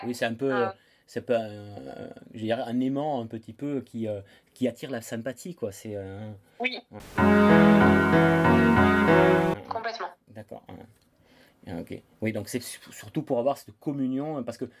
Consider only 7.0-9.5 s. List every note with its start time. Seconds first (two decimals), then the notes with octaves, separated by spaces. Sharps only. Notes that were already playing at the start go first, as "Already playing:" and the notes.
7.18 F#2 G#3
7.49 E3
7.80 F#2
8.13 E3
8.44 F#2 A#3
8.76 F#2 G#3
9.08 E3 F#3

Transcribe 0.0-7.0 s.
Oui, c'est un peu. Euh, c'est pas, je dirais, un aimant un petit peu qui, qui attire la sympathie, quoi. C'est. oui,